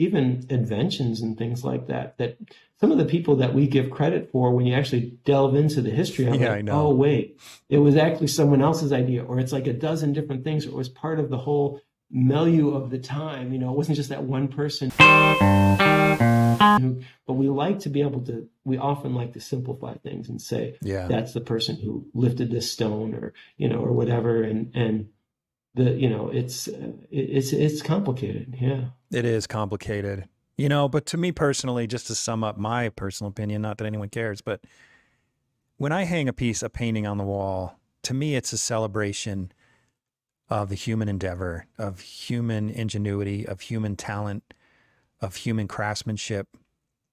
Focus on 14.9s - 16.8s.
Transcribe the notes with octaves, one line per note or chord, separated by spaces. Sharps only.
D#3 G3 C5
G2
G3
D#3
A#2
G#3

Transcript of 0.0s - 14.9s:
even inventions and things like that, that some of the people that we give credit for, when you actually delve into the history, I'm yeah, like, oh wait, it was actually someone else's idea, or it's like a dozen different things, or it was part of the whole milieu of the time. You know, it wasn't just that one person